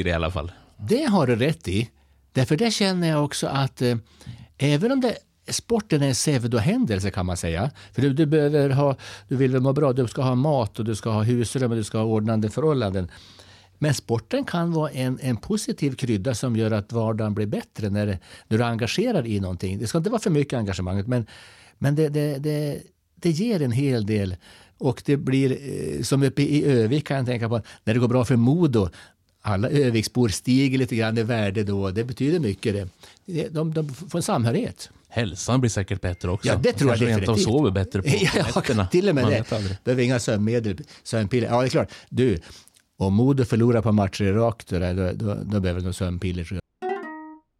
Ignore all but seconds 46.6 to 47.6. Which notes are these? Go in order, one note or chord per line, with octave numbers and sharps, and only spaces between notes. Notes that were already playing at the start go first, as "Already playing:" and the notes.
F#4
G4
F4
D#4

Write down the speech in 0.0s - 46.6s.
det i alla fall. Det har du rätt i. Därför det känner jag också att eh, även om det Sporten är en pseudohändelse kan man säga. För du, du, behöver ha, du vill må bra, du ska ha mat och du ska ha husrum och du ska ha ordnande förhållanden. Men sporten kan vara en, en positiv krydda som gör att vardagen blir bättre när, när du är engagerad i någonting. Det ska inte vara för mycket engagemang men, men det, det, det, det ger en hel del. Och det blir, eh, som uppe i Övik kan jag tänka på, när det går bra för Modo, alla Öviksbor stiger lite grann i värde då. Det betyder mycket. Det. De, de får en samhörighet. Hälsan blir säkert bättre också. Ja, det tror jag Kanske definitivt. sover bättre på nätterna. till och med Man det. Behöver inga sömnmedel, sömnpiller. Ja, det är klart. Du, om Modo förlorar på matcher i rakt, då, då, då, då behöver de sömnpiller tror